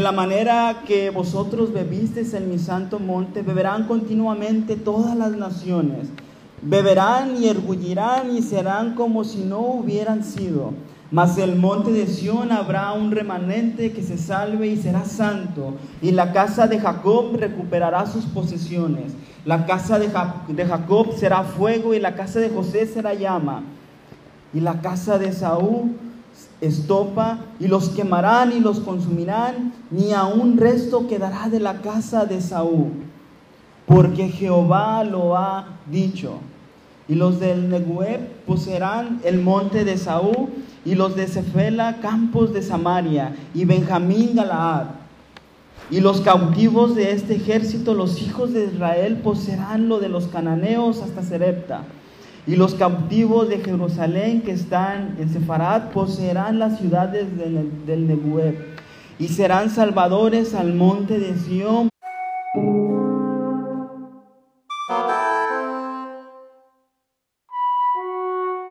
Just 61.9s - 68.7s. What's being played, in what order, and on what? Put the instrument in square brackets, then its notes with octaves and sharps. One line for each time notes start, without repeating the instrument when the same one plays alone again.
[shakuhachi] F#5
[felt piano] D3 G#3 D4
[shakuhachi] C4
[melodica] D6
F#3 A#3 B3
E4 A4 G5
C4
[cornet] B5
F#4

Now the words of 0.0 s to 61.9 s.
la manera que vosotros bebisteis en mi santo monte, beberán continuamente todas las naciones. Beberán y ergullirán y serán como si no hubieran sido. Mas el monte de Sión habrá un remanente que se salve y será santo, y la casa de Jacob recuperará sus posesiones. La casa de, Jacob será fuego y la casa de José será llama. Y la casa de Saúl estopa y los quemarán y los consumirán, ni aun resto quedará de la casa de Saúl. Porque Jehová lo ha dicho. Y los del Negueb poseerán el monte de Saúl y los de Cefela campos de Samaria y Benjamín Galaad y los cautivos de este ejército, los hijos de Israel, poseerán lo de los cananeos hasta Serepta. Y los cautivos de Jerusalén que están en Sefarad poseerán las ciudades del, del Y serán salvadores al monte de Sión